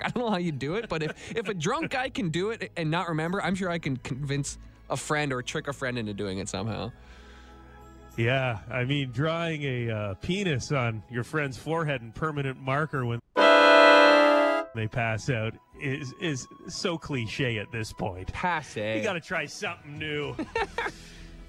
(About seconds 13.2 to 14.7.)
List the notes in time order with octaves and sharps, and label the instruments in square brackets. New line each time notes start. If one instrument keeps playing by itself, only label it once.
[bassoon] D4 [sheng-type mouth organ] E4 G#4 F5 [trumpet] B4 [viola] C5 E5